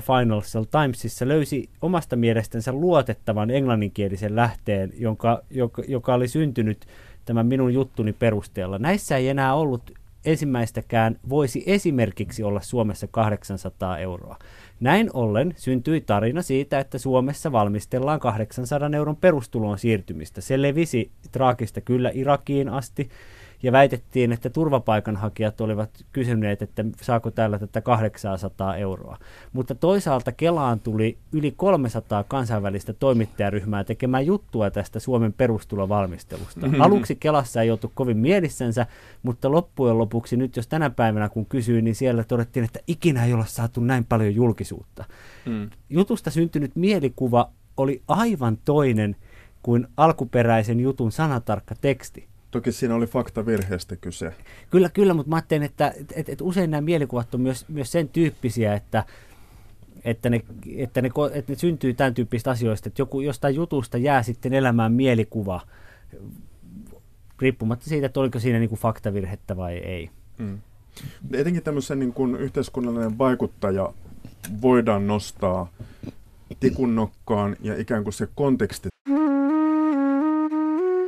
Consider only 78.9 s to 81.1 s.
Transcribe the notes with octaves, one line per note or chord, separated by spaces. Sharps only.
C#4
D#4
C#4
D#4
C#4
D#4
D#4
F#4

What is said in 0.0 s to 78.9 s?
Financial Timesissa, löysi omasta mielestänsä luotettavan englanninkielisen lähteen, jonka, joka, joka oli syntynyt tämän minun juttuni perusteella. Näissä ei enää ollut ensimmäistäkään voisi esimerkiksi olla Suomessa 800 euroa. Näin ollen syntyi tarina siitä, että Suomessa valmistellaan 800 euron perustuloon siirtymistä. Se levisi traagista kyllä Irakiin asti ja väitettiin, että turvapaikanhakijat olivat kysyneet, että saako täällä tätä 800 euroa. Mutta toisaalta Kelaan tuli yli 300 kansainvälistä toimittajaryhmää tekemään juttua tästä Suomen perustulovalmistelusta. Mm-hmm. Aluksi Kelassa ei oltu kovin mielissänsä, mutta loppujen lopuksi nyt jos tänä päivänä kun kysyin, niin siellä todettiin, että ikinä ei ole saatu näin paljon julkisuutta. Mm. Jutusta syntynyt mielikuva oli aivan toinen kuin alkuperäisen jutun sanatarkka teksti. Toki siinä oli faktavirheestä kyse. Kyllä, kyllä, mutta mä ajattelen, että, että, että usein nämä mielikuvat on myös, myös sen tyyppisiä, että, että ne, että, ne, että ne syntyy tämän tyyppisistä asioista, että joku, jostain jutusta jää sitten elämään mielikuva, riippumatta siitä, että oliko siinä niin kuin faktavirhettä vai ei. Mm. Etenkin tämmöisen niin kuin yhteiskunnallinen vaikuttaja voidaan nostaa tikun nokkaan ja ikään kuin se konteksti